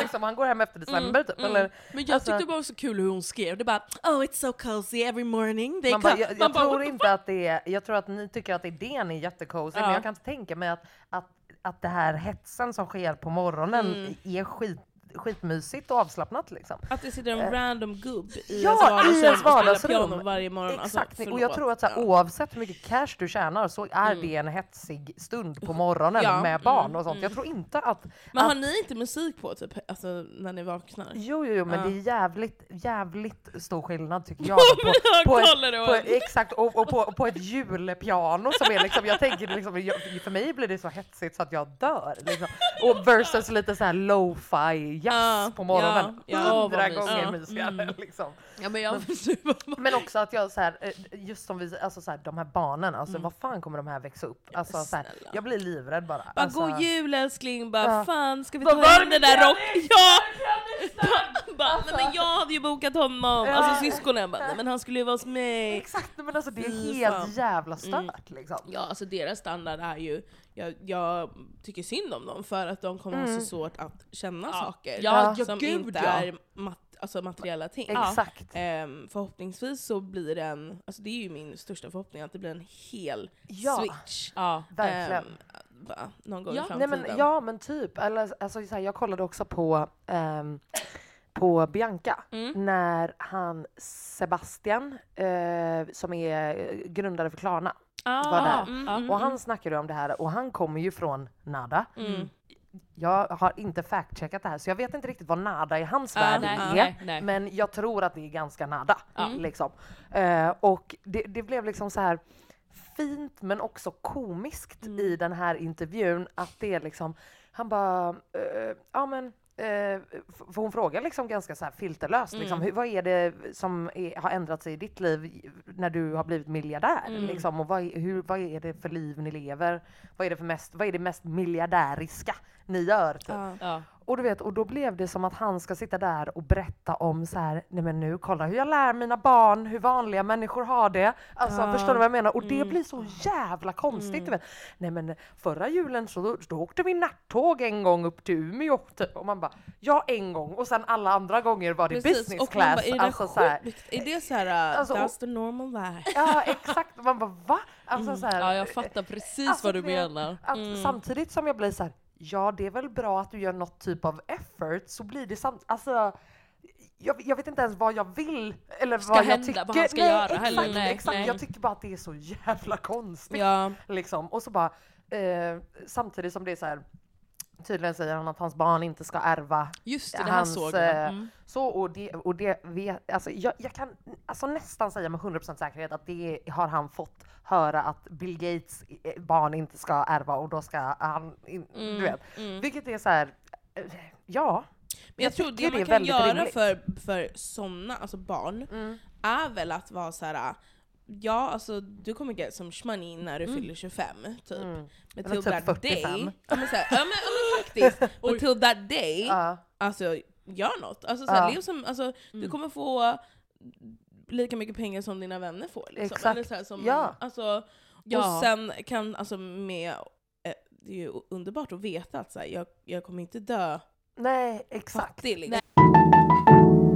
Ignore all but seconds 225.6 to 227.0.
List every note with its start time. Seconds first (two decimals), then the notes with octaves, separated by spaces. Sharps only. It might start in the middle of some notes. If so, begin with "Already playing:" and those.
225.77 E2 D#3 F#3 A3 B5
225.94 A5
226.13 A5
226.30 B5
226.47 E2 D#3 F#3 A3 A5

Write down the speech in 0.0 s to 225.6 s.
liksom, han går hem efter december typ. mm. Eller, Men jag Alltså- tyckte det var så kul hur hon skrev, det bara oh it's so cozy every morning they Man bara, jag jag Man tror inte att det är, jag tror att ni tycker att idén är jättecozy, men Ja. jag kan inte tänka mig att, att, att det här hetsen som sker på morgonen Mm. är skit, skitmysigt och avslappnat liksom. Att det sitter en random gubb i Ja, ens vardagsrum i ens och piano varje morgon. Alltså, Exakt, och jag tror att så här, Ja. oavsett hur mycket cash du tjänar så är Mm. det en hetsig stund på morgonen Ja, med barn mm, och sånt. Jag mm. tror inte att... Men har att ni inte musik på typ, alltså, när ni vaknar? Jo, jo, jo, men det är jävligt, jävligt stor skillnad tycker jag. På, på, ett, på, exakt, och, och på, på ett julpiano som är liksom, jag tänker liksom, för mig blir det så hetsigt så att jag dör. Liksom. Och versus lite så här lo-fi jazz Ja, på morgonen. ja, ja, Hundra gånger Ja, mysigare. mm. Liksom. Ja men jag Men också att jag så här, eh, just som vi, alltså så här, de här barnen, alltså Mm. vad fan kommer de här växa upp? Alltså, så här, jag blir livrädd bara. Bara alltså, god jul älskling, bara Ja. fan ska vi Vad ta var hem den där med rock... Ja! bara, nej, men jag hade ju bokat honom, Ja. alltså syskonen bara, nej, men han skulle ju vara hos mig. Exakt, men alltså det är helt jävla Mm. stört liksom. Ja, alltså deras standard är ju, jag, jag tycker synd om dem för att de kommer ha Mm. så svårt att känna Ja. saker Ja, ja, som gud, inte ja. är mat, alltså materiella ting. Exakt. Ehm, förhoppningsvis så blir det en, alltså det är ju min största förhoppning, att det blir en hel Ja. switch. Ja. Verkligen. Ehm, snubba någon gång Ja. i Nej, framtiden. men, ja men typ. Eller, alltså, så här, jag kollade också på, ehm, på Bianca Mm. när han Sebastian eh, som är eh, grundare för Klarna Ah, var där. Mm, mm, och han snackade om det här och han kommer ju från Nada. Mm. Jag har inte fact-checkat det här så jag vet inte riktigt vad Nada i hans Ah, värld nej, är. nej, nej. Men jag tror att det är ganska Nada. Mm. Liksom. Eh, och det, det blev liksom så här fint men också komiskt Mm. i den här intervjun att det är liksom, han bara, eh, ja men för hon frågar liksom ganska så här filterlöst, Mm. liksom, hur, vad är det som är, har ändrat sig i ditt liv när du har blivit miljardär? Mm. Liksom, och vad, är- hur, vad är det för liv ni lever? Vad är det, för mest, vad är det mest miljardäriska ni gör? Typ? Ja. Ja. Och du vet, och då blev det som att han ska sitta där och berätta om så här, nej men nu kolla hur jag lär mina barn hur vanliga människor har det. Alltså Ja. förstår du vad jag menar? Och det Mm. blir så jävla konstigt. Mm. Vet. Nej men förra julen så då, då åkte vi nattåg en gång upp till Umeå typ. och man bara ja en gång och sen alla andra gånger var det business och class. Bara, är det alltså, så här? Är det såhär, uh, Alltså, och- that's the normal life? ja exakt, man bara va? Alltså, så här, ja, jag fattar precis Alltså, vad du menar. att Mm. Samtidigt som jag blir så här, ja det är väl bra att du gör något typ av effort så blir det samt, alltså jag, jag vet inte ens vad jag vill eller Ska vad jag hända, tycker. vad han ska nej, göra exakt, heller. Nej, exakt. nej. Jag tycker bara att det är så jävla konstigt. Ja. Liksom. Och så bara, eh, samtidigt som det är så här, tydligen säger han att hans barn inte ska ärva Just det, det hans, såg jag. eh, Mm. så och det, och det vet, alltså jag, jag kan alltså nästan säga med 100% säkerhet att det har han fått höra att Bill Gates eh, barn inte ska ärva och då ska han, in, Mm. du vet. Mm. Vilket är så här, eh, ja. Men jag, tror det man kan göra rimligt. för, för såna, alltså barn, Mm. är väl att vara så här. Ja, alltså du kommer get some money när du Mm. fyller 25, typ. Mm. Men till typ that 45. day, ja men, så här, ja, men faktiskt, och till that day, Ja. alltså gör något. Alltså, så här, Ja. lev som, alltså, Du Mm. kommer få lika mycket pengar som dina vänner får. Liksom. Exakt. Eller så här, som, Ja. alltså, Ja. Och sen kan, alltså med, eh, det är ju underbart att veta att så här, jag, jag kommer inte dö Nej, exakt. fattig liksom.